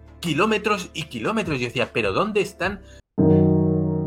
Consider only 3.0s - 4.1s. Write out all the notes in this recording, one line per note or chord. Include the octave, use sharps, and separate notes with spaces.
F#2 D#3 F#3